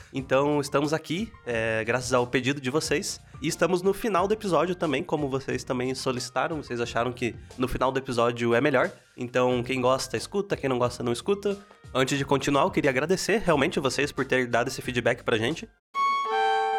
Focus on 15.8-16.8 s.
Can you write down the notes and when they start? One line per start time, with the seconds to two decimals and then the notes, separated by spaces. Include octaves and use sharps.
15.95 C#6
16.27 A4 G5